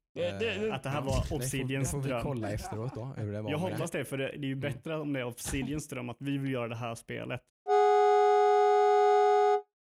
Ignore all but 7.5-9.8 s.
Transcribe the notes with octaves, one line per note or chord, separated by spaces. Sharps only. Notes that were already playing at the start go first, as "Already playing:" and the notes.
G#4 F#5